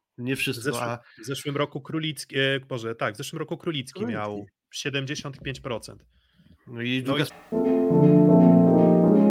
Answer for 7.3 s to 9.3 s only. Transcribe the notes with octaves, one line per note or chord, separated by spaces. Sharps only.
A3 C4 F4 A4
D3 F3 A3
A#2 F3 A3 C4
F3 A#3 D#4 G4
G#3 C#4 F4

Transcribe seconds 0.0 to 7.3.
nie W wszystko, zeszłym, a w zeszłym roku Królicki, e, Boże, tak, w zeszłym roku Królicki Królicki. miał 75%. No i No druga i co?